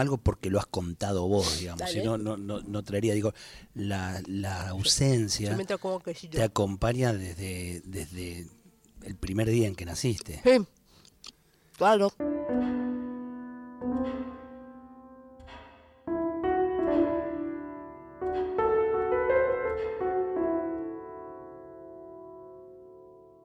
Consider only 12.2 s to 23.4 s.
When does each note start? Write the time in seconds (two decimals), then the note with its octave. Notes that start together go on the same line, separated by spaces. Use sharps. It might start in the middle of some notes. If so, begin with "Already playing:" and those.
Already playing: D4 E4
12.49 B3
13.81 B3
13.92 C4
16.07 E4
16.44 F#4
16.79 E4
16.87 D4
16.96 E4
18.21 F#4
18.58 A4
18.94 F#4
19.11 B4
19.30 C5
19.48 B4
19.65 A4
20.01 F#4
20.36 E4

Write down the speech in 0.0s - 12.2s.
algo porque lo has contado vos, digamos. Si no, no, no, no traería, digo, la, la ausencia Yo que yo- te acompaña desde, desde el primer día en que naciste. Sí, claro,